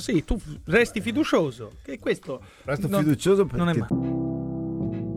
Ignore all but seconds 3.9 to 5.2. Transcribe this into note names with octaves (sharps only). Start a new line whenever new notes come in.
C2 C3 E3 G3
B1 A2 E3